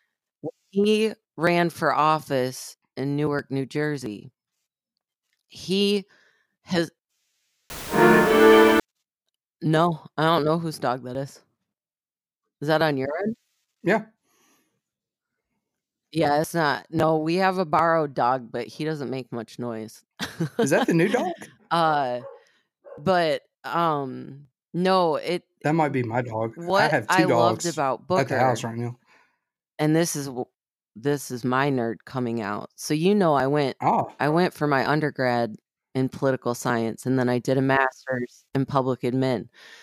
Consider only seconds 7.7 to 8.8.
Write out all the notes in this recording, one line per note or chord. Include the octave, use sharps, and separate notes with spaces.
D#3 F#3 G#3 A3 D4 F4
A3 A#3 D4 E4 G4 A4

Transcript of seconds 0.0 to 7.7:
He ran for office in Newark, New Jersey. He has